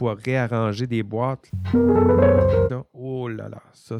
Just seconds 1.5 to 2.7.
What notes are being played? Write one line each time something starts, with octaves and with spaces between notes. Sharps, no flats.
F#2
B3 A#4
G#4
F#2 A4
B4
F#2 C5
C#5
C#2 C5
A#4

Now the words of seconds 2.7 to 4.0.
Là. Oh là là, ça